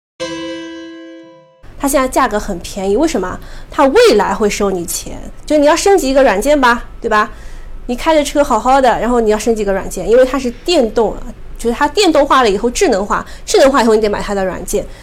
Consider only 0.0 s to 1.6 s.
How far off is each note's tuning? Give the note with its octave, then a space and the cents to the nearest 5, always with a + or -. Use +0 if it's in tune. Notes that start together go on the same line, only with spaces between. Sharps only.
E4 +0 C5 +0 C6 +0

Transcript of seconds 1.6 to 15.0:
它现在价格很便宜，为什么？它未来会收你钱，就你要升级一个软件吧，对吧？你开着车好好的，然后你要升级个软件，因为它是电动啊，就是它电动化了以后智能化，智能化以后你得买它的软件，